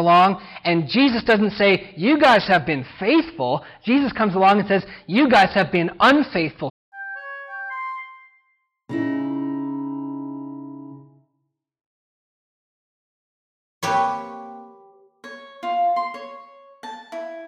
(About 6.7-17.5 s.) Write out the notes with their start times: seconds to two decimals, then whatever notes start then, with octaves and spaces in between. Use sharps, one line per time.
6.93 G5
7.16 C#5
7.49 G5
7.70 C6
8.89 C#3 D#4 E4
13.83 A#3 C4 G4 B4 C#5
15.24 C#5
15.63 F4
15.96 C6
16.14 C#5
16.83 A5
17.12 E4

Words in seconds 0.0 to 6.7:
along and Jesus doesn't say, You guys have been faithful. Jesus comes along and says, You guys have been unfaithful